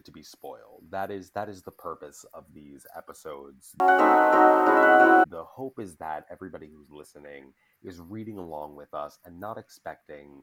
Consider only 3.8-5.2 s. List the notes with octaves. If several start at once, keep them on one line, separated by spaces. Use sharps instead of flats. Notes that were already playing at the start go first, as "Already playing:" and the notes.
Already playing: F#3 C#4
F#5
A3 C4 D#4 E5
F#3 C4 D#4
G#3 C#4 E4 F#5
E5
F#5
F#3 C4 E4 F#5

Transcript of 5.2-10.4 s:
The hope is that everybody who's listening is reading along with us and not expecting